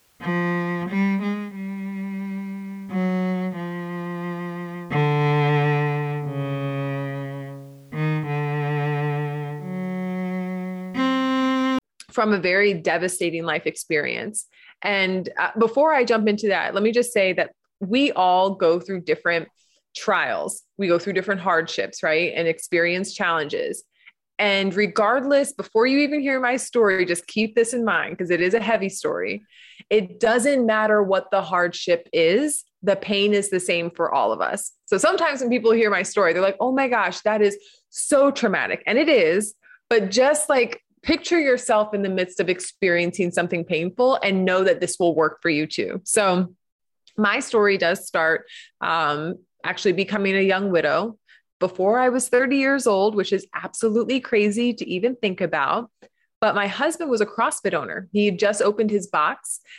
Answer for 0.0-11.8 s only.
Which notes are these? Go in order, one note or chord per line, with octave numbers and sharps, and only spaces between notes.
F3
G3
G#3
G3
F#3
F3
D3
C#3
D#3
D3
F#3
C4